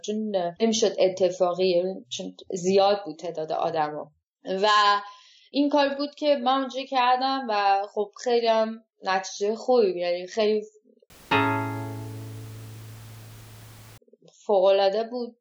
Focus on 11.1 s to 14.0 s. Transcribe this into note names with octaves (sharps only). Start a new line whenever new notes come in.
A2 C#4 G#4 A4 A#5